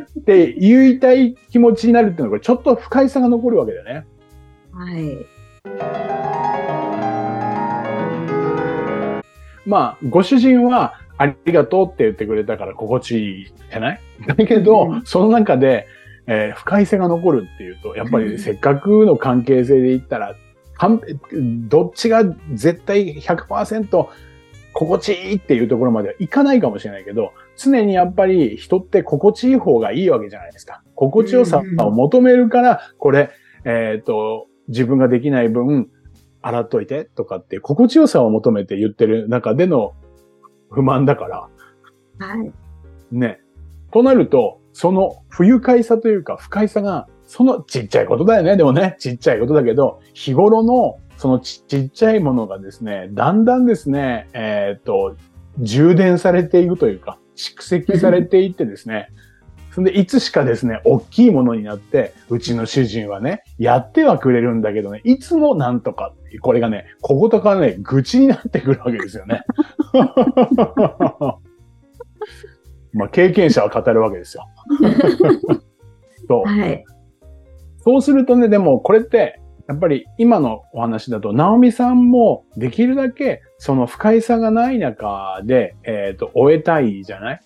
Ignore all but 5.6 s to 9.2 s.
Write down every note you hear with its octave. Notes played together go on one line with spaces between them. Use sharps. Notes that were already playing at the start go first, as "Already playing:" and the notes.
G3 B4
E2 D#5
G3 E5
E2 G5
E2 G#5
A#5
E2
G#5
G3 C#5
D#3 D#5
G#3 D#5
E5
A#2 G5
G#3
A#2
G#3 G#5
G#5
A#2 A#5
A#2 G#5
G#3 C#5
E3 B4
E3
C#3 G#4
D#2 A#4
D#2 B4
A#4
G#3
B4
G#3 C#5
D#5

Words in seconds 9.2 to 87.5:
まあ、ご主人は、ありがとうって言ってくれたから心地いいじゃない？だけど、うん、その中で、えー、不快性が残るっていうと、やっぱりせっかくの関係性で言ったら、どっちが 絶対100% 心地いいっていうところまではいかないかもしれないけど、常にやっぱり人って心地いい方がいいわけじゃないですか。心地よさを求めるから、これ、えっ、ー、と、自分ができない分、洗っといてとかって心地よさを求めて言ってる中での不満だから。はい。ね。となると、その不愉快さというか不快さが、そのちっちゃいことだよね。でもね、ちっちゃいことだけど、日頃のそのちちっちゃいものがですね、だんだんですね、えっ、と、充電されていくというか、蓄積されていってですね、そんで、いつしかですね、大きいものになって、うちの主人はね、やってはくれるんだけどね、いつもなんとかこれがね、小言からね、愚痴になってくるわけですよね。まあ、経験者は語るわけですよ。そう。はい。そうするとね、でもこれって、やっぱり今のお話だと、ナオミさんもできるだけその不快さがない中で、えっ、ー、と、終えたいじゃない？